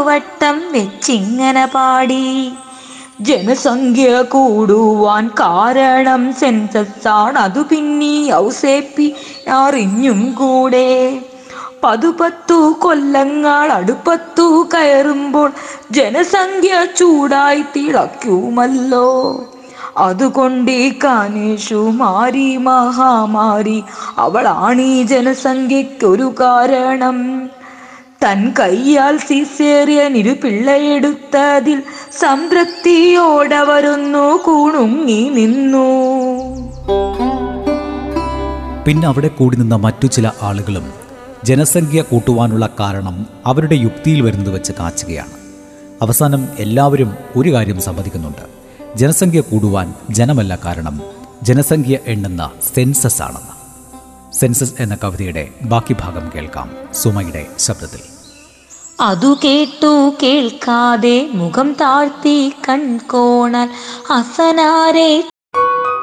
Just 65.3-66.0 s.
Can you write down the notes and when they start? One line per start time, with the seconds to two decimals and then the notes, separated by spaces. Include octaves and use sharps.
65.54 B4 C#6
65.85 D#6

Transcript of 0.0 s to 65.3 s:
വട്ടം വെച്ചിങ്ങനെ പാടി. ജനസംഖ്യ കൂടുവാൻ കാരണം സെൻസസ് ആണ്. അതു പിന്നി ഔസേപ്പി അറിഞ്ഞും കൂടെ. പതുപത്തു കൊല്ലങ്ങൾ അടുപ്പത്തു കയറുമ്പോൾ ജനസംഖ്യ ചൂടായി തിളയ്ക്കുമല്ലോ. അതുകൊണ്ട് കാനേഷു മാരി മഹാമാരി. അവളാണ് ഈ ജനസംഖ്യയ്ക്കൊരു കാരണം. തൻ കയ്യാൽ സിസേറിയൻ ഇരു പിള്ളയെടുത്തതിൽ സംതൃപ്തിയോടവരൊന്നു കൂണുങ്ങി നിന്നു. പിന്നെ അവിടെ കൂടി നിന്ന മറ്റു ചില ആളുകളും ജനസംഖ്യ കൂട്ടുവാനുള്ള കാരണം അവരുടെ യുക്തിയിൽ വരുന്നത് വെച്ച് കാച്ചുകയാണ്. അവസാനം എല്ലാവരും ഒരു കാര്യം സമ്മതിക്കുന്നുണ്ട്. ജനസംഖ്യ കൂടുവാൻ ജനമല്ല കാരണം ജനസംഖ്യ എണ്ണുന്ന സെൻസസ് ആണെന്ന്. സെൻസസ് എന്ന കവിതയുടെ ബാക്കി ഭാഗം കേൾക്കാം. സുമയുടെ ശബ്ദത്തിൽ. അതു കേട്ടു കേൾക്കാതെ മുഖം താഴ്ത്തി കൺകോണൽ അസനാരെ